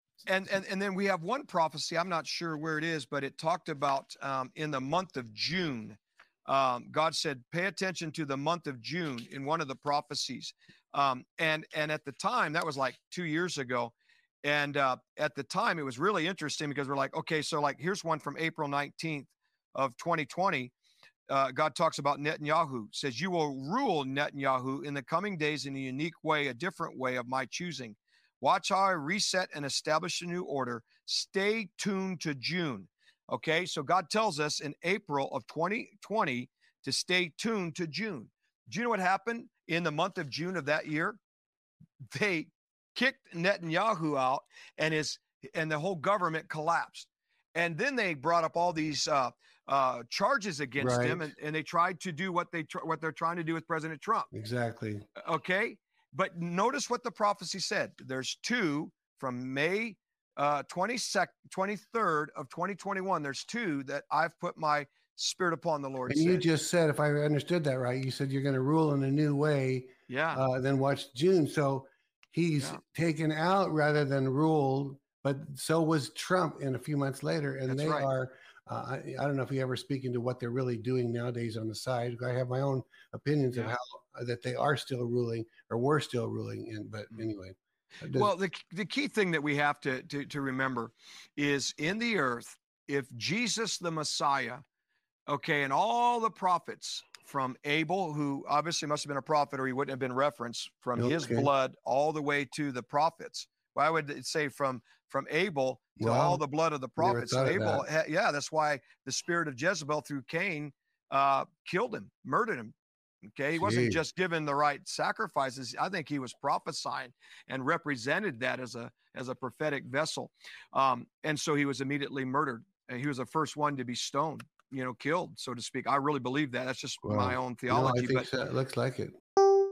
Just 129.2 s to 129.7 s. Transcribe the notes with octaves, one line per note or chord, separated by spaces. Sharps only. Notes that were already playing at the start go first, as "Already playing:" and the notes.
G4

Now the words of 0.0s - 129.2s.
And, and and then we have one prophecy. I'm not sure where it is, but it talked about um, in the month of June. Um, God said, "Pay attention to the month of June." In one of the prophecies, um, and and at the time that was like two years ago, and uh, at the time it was really interesting because we're like, okay, so like here's one from April 19th of 2020. Uh, God talks about Netanyahu. Says, "You will rule Netanyahu in the coming days in a unique way, a different way of my choosing." Watch how I reset and establish a new order. Stay tuned to June. Okay, so God tells us in April of 2020 to stay tuned to June. Do you know what happened in the month of June of that year? They kicked Netanyahu out, and his and the whole government collapsed. And then they brought up all these uh, uh, charges against him, and, and they tried to do what they tr- what they're trying to do with President Trump Exactly. okay but notice what the prophecy said there's two from may uh 22nd 23rd of 2021 there's two that i've put my spirit upon the lord And you just said, if I understood that right, you said you're going to rule in a new way. yeah Uh, then watch June. So he's Yeah. taken out rather than ruled. But so was Trump in a few months later, and That's they right. are. Uh, I, I don't know if you ever speaking to what they're really doing nowadays on the side. I have my own opinions of how uh, that they are still ruling or were still ruling. In, but Mhm. anyway, well the, the key thing that we have to, to to remember is in the earth if jesus the messiah okay and all the prophets from abel who obviously must have been a prophet or he wouldn't have been referenced from his blood all the way to the prophets. Why would it say from from abel to Wow. all the blood of the prophets? abel ha- yeah that's why the spirit of jezebel through cain uh killed him murdered him okay? He wasn't just given the right sacrifices. I think he was prophesying and represented that as a as a prophetic vessel. Um and so he was immediately murdered. And he was the first one to be stoned you know killed so to speak i really believe that that's just Wow. my own no, I theology think but so. it looks like it.